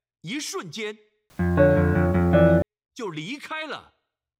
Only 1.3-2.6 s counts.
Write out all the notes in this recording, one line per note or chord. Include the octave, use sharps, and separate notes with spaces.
F2
D3 C#5
F2
F2
F2
E3 D5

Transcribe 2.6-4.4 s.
就离开了